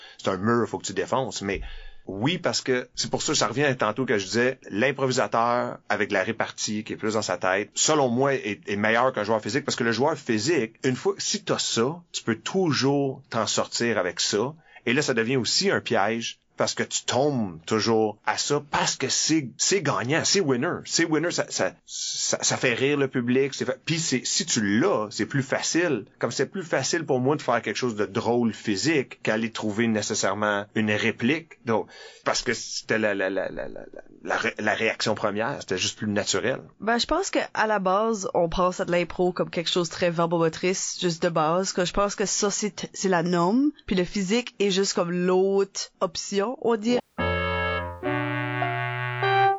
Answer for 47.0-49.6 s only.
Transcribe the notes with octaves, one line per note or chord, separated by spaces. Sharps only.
F2 A4 C#5
B2 D4 F#4
F5
G4 G5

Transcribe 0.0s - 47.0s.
c'est un mur, faut que tu défonces. Mais oui, parce que c'est pour ça que ça revient tantôt que je disais, l'improvisateur avec la répartie qui est plus dans sa tête, selon moi, est, est meilleur qu'un joueur physique parce que le joueur physique, une fois, si t'as ça, tu peux toujours t'en sortir avec ça. Et là, ça devient aussi un piège parce que tu tombes toujours à ça parce que c'est c'est gagnant, c'est winner, c'est winner, ça ça, ça ça fait rire le public, puis si tu l'as, c'est plus facile. Comme c'est plus facile pour moi de faire quelque chose de drôle physique qu'aller trouver nécessairement une réplique. Donc parce que c'était la la la la la réaction première, c'était juste plus naturel. Ben, je pense que à la base, on pense à de l'impro comme quelque chose de très verbomotrice, juste de base. Que je pense que ça, c'est c'est la norme. Puis le physique est juste comme l'autre option, on dirait.